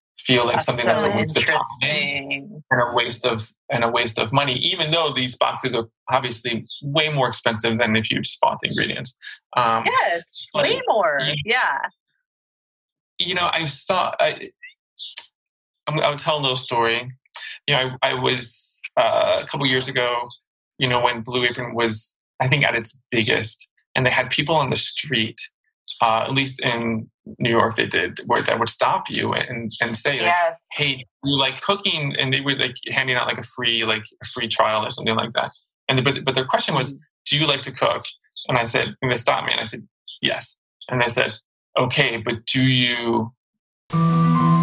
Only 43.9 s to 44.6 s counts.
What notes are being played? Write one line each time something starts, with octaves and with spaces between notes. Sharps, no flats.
E3 D6
B3 D6
B3
E3 C6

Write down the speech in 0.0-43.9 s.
feel like that's something so that's a waste of time and a waste of and a waste of money even though these boxes are obviously way more expensive than if you just bought the ingredients um, yes way more yeah you know, I saw. I, I would tell a little story. You know, I, I was uh, a couple years ago. You know, when Blue Apron was, I think, at its biggest, and they had people on the street. Uh, at least in New York, they did where that would stop you and and say, like, yes. "Hey, you like cooking?" And they were like handing out like a free like a free trial or something like that. And the, but but their question was, mm-hmm. "Do you like to cook?" And I said, and they stopped me, and I said, "Yes." And they said, "Okay, but do you